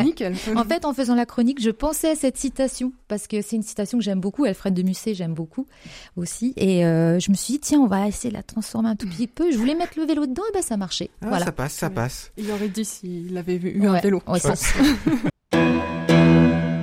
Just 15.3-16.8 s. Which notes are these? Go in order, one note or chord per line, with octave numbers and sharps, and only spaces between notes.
E2 E3
E2 E3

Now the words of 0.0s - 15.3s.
Nickel. En fait, en faisant la chronique, je pensais à cette citation parce que c'est une citation que j'aime beaucoup. Alfred de Musset, j'aime beaucoup aussi. Et euh, je me suis dit, tiens, on va essayer de la transformer un tout petit peu. Je voulais mettre le vélo dedans, et ben ça marchait. Ah, voilà. Ça passe, ça passe. Il aurait dit s'il avait eu un Ouais. vélo. Ça-